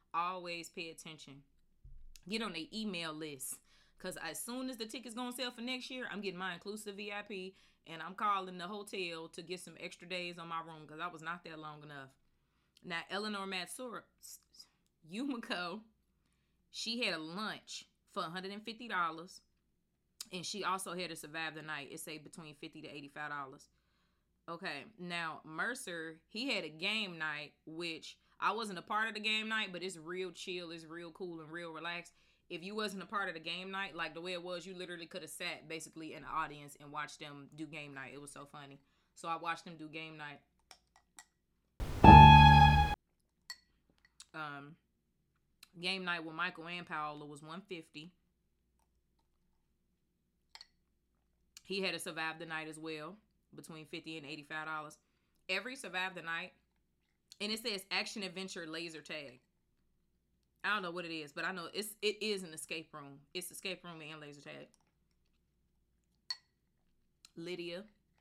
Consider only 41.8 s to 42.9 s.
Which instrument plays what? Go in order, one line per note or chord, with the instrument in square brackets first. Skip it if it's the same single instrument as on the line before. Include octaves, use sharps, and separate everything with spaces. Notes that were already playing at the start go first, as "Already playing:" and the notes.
[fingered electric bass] D2 [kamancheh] G#5 [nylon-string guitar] A5